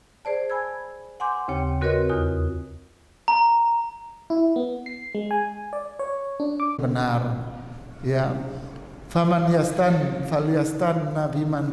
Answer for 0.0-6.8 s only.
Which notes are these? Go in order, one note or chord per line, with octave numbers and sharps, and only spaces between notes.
G#4 C5 D5 A5
G#5 B5 E6 G#6
F#5 G#5 C6 D6 G6
D#2 C#3 C4 G4 C#5 G5
C4 F#4 A#4 B4 C#5 D#5
E2 F4 D#6 F#6
A#5
E4
B3
C7
G#3
G#5
D5
C#5
D4
D6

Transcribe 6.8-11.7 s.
benar. Ya. Faman yastan falyastan nabiman